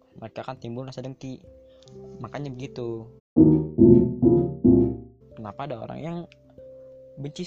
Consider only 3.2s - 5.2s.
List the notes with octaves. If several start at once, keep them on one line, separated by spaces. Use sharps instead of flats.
D#2 D#3 F#3 A#3
E1 D2 C3 F3
D#2 C#3 F3
C2 A#2 F#3